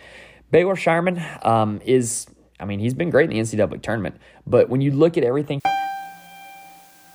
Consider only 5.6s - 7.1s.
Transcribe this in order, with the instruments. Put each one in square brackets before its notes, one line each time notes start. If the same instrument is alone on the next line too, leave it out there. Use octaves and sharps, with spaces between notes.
[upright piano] G5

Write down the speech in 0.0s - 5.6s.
Baylor Scheierman um, is I mean, he's been great in the NCAA tournament, but when you look at everything